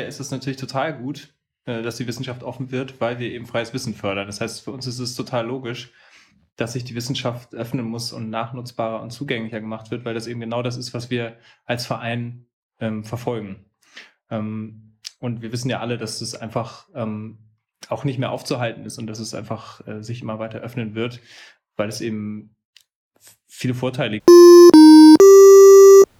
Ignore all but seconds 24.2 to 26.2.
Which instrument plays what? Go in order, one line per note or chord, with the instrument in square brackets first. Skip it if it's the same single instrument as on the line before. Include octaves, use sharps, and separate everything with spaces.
[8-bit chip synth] F4
D#4
G4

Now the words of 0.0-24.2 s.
ist es natürlich total gut, äh, dass die Wissenschaft offen wird, weil wir eben freies Wissen fördern. Das heißt, für uns ist es total logisch, dass sich die Wissenschaft öffnen muss und nachnutzbarer und zugänglicher gemacht wird, weil das eben genau das ist, was wir als Verein ähm, verfolgen. Ähm, und wir wissen ja alle, dass es einfach ähm, auch nicht mehr aufzuhalten ist und dass es einfach äh, sich immer weiter öffnen wird, weil es eben viele Vorteile